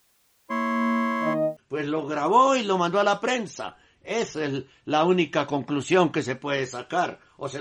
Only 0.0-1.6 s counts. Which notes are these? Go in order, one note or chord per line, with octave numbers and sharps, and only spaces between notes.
A#3 E4 C#5 C6
D#3 D#5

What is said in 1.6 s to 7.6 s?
pues lo grabó y lo mandó a la prensa. Esa es la única conclusión que se puede sacar. O se